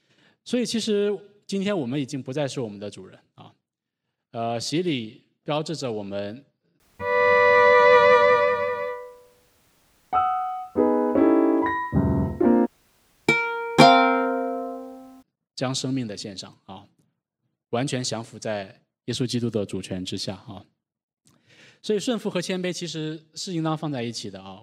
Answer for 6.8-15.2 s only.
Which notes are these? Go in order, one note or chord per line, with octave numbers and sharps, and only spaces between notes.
B4 D5
F#5 D#6 E6
B3 D#4 G#4 B4
C#4 D#4 E4 G4 A4
B5 A#6
D#1 C#2 F#2
A#3 C4 D4 F4
A#4
C4 A#4 F5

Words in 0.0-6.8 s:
所以其实今天我们已经不再是我们的主人啊。呃，洗礼标志着我们。